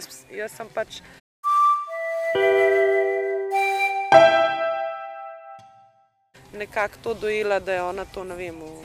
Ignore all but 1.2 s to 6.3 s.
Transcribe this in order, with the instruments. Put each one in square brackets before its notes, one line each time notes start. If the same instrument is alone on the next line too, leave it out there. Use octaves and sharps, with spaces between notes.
[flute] D6
E5
[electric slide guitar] G4 B4
[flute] G5
[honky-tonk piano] E5 G5